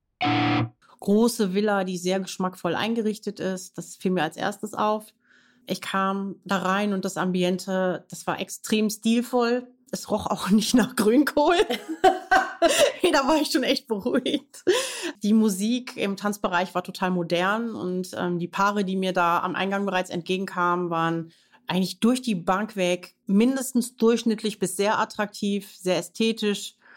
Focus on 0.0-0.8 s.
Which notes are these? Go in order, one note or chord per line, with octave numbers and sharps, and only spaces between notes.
A#2 D4 E4 F#5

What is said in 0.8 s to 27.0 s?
große Villa, die sehr geschmackvoll eingerichtet ist. Das fiel mir als erstes auf. Ich kam da rein und das Ambiente, das war extrem stilvoll. Es roch auch nicht nach Grünkohl. da war ich schon echt beruhigt. Die Musik im Tanzbereich war total modern und ähm, die Paare, die mir da am Eingang bereits entgegenkamen, waren eigentlich durch die Bank weg mindestens durchschnittlich bis sehr attraktiv, sehr ästhetisch